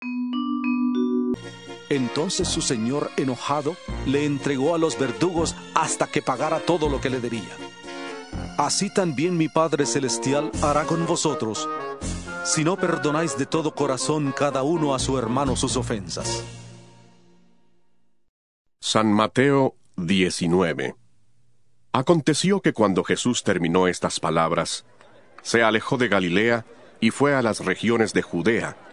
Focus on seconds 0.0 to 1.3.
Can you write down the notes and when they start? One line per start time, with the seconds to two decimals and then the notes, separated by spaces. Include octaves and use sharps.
0.02 B3
0.33 D4
0.64 B3
0.95 F#4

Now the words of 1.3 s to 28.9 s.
Entonces su señor, enojado, le entregó a los verdugos hasta que pagara todo lo que le debía. Así también mi Padre Celestial hará con vosotros, si no perdonáis de todo corazón cada uno a su hermano sus ofensas. San Mateo 19 Aconteció que cuando Jesús terminó estas palabras, se alejó de Galilea y fue a las regiones de Judea,